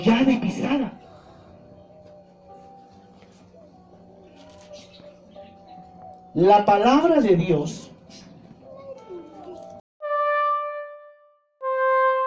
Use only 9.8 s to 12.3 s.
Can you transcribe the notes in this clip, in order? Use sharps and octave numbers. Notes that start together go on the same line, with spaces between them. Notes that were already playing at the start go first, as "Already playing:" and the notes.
D5
C5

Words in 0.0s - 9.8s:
ya de pisada. La palabra de Dios,